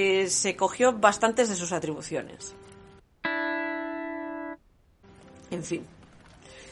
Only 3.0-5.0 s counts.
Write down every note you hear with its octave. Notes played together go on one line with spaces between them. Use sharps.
D4 E4